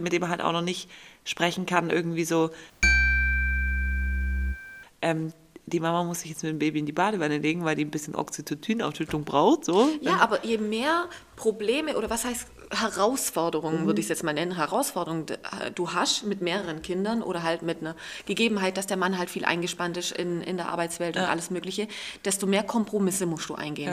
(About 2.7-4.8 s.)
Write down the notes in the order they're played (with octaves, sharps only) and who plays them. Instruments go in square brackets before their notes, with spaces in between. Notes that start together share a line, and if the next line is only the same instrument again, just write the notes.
[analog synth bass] C2 [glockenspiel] G6 D7